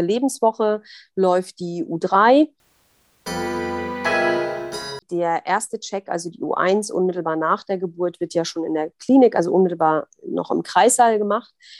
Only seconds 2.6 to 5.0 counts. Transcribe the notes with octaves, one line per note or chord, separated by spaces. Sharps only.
F2 G3 B3 A4 B4 D6
C#2 A#2 C4 E5 G#5 B5
C#3 A#5 B5